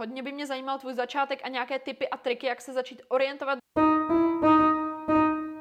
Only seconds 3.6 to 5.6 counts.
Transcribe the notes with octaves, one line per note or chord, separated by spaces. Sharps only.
D#4
E4
D#4
D#4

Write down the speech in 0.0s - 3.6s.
Hodně by mě zajímal tvůj začátek a nějaké typy a triky, jak se začít orientovat